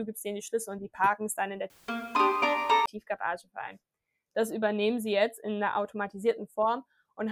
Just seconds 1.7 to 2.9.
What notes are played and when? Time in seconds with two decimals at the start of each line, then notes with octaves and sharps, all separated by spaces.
1.88 A#3
2.15 D4 G4 C6 D#6
2.42 D4 A#5 D6
2.69 A4 A#5 D6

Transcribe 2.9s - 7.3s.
Tiefgarage rein. Das übernehmen sie jetzt in einer automatisierten Form und